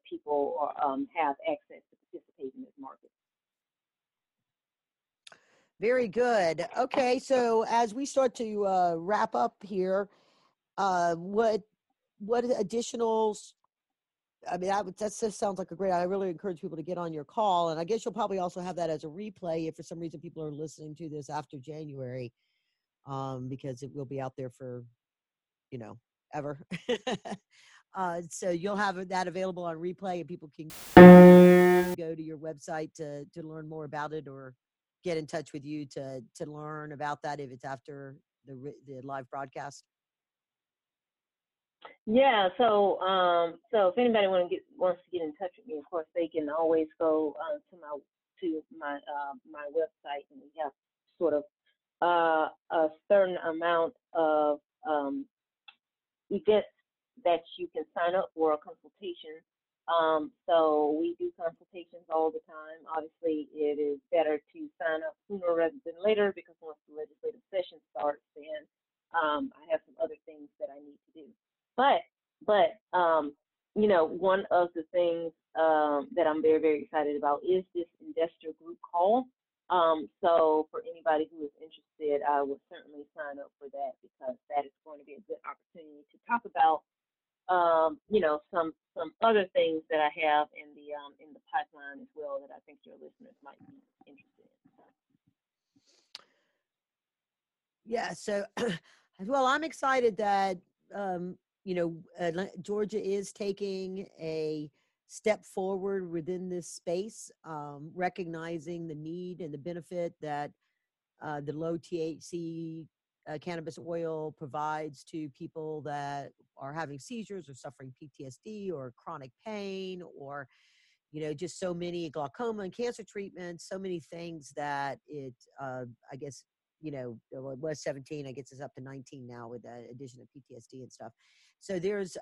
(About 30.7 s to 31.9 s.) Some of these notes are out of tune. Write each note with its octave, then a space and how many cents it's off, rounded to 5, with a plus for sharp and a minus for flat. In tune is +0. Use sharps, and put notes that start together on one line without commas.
F3 +45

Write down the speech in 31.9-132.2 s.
go to your website to to learn more about it or get in touch with you to to learn about that if it's after the the live broadcast? Yeah, so um, so if anybody want to get wants to get in touch with me, of course they can always go uh, to my to my uh, my website, and we have sort of uh, a certain amount of um, events that you can sign up for a consultation um, so we do consultations all the time. Obviously, it is better to sign up sooner rather than later because once the legislative session starts, then um, I have some other things that I need to do. But, but um, you know, one of the things um, that I'm very, very excited about is this investor group call. Um, so for anybody who is interested, I would certainly sign up for that because that is going to be a good opportunity to talk about, um, you know, some some other things that I have in the um, in the pipeline as well that I think your listeners might be interested in. Yeah. So, well, I'm excited that um, you know uh, Georgia is taking a step forward within this space, um, recognizing the need and the benefit that uh, the low THC uh, cannabis oil provides to people that are having seizures or suffering PTSD or chronic pain or you know just so many glaucoma and cancer treatments so many things that it uh, i guess you know it was 17 i guess it's up to 19 now with the addition of ptsd and stuff so there's